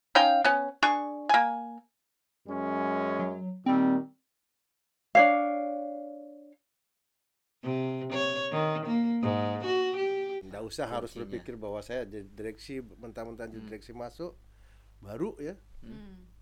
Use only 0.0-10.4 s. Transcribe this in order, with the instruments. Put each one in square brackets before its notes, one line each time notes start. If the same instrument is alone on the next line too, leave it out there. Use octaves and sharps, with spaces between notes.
[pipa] C#4 D#4 F5 G5
B3 C#4
D4 G#4 C#6
A#3 G#5
[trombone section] F#2 G#3 C#4
[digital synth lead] F#3
[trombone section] A#2 D#3 G3 [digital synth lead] C4
[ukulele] D4 C#5 F5
[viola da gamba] C3
C#5
D#3
A#3
G#2
F#4
G4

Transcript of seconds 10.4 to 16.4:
nggak usah harus Kuncinya. berpikir bahwa saya jadi direksi mentang-mentang jadi direksi masuk baru ya Hmm.